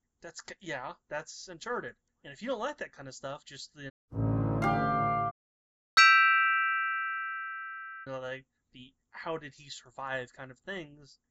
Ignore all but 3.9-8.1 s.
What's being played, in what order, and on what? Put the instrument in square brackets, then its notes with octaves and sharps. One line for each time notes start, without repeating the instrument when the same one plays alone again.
[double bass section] A1 D3
[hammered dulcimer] G4 F5
[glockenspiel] E6 G6 B6 D7 E7 F7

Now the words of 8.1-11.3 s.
know like the how did he survive kind of things,